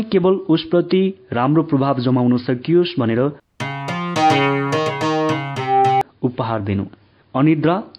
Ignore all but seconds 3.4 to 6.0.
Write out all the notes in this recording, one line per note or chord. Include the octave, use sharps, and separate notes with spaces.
C#3
F3
D#3
C#3
D#3
C#3
D#3
C#3
C3
C3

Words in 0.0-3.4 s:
केवल उसप्रति राम्रो प्रभाव जमाउन सकियोस् भनेर